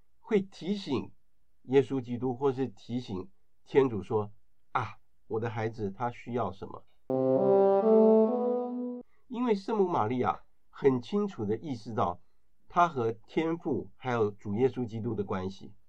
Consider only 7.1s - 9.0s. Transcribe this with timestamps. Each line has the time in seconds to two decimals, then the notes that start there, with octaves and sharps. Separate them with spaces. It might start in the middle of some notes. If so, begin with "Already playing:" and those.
Already playing: C3
7.38 G3
7.83 A3
8.28 B3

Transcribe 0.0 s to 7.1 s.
会提醒耶稣基督，或是提醒天主说：“啊，我的孩子他需要什么？”